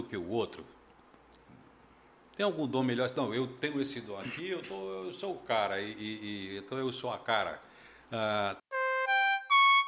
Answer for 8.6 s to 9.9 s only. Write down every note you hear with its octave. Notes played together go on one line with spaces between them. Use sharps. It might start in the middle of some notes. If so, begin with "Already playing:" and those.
C5
G5
C#6